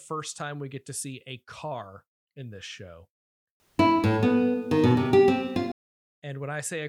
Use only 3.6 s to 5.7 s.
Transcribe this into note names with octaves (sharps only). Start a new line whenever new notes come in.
E4
A2
B3
D#3
B2
C3
G4
C4
F4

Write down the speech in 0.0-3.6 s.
first time we get to see a car in this show